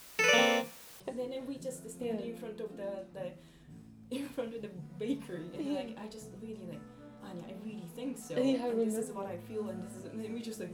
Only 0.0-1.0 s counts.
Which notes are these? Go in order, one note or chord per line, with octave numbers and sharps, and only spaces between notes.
A#3 C4 A4 B4 D5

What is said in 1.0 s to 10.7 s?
And then we just stand in front of the the in front of the bakery, and like I just really like. Anya, I really think so. Yeah, and this is what I feel, and this is, and then we just like